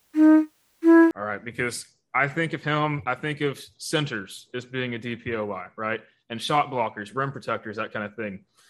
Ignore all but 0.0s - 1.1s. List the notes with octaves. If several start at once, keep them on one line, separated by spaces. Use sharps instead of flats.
D#4
E4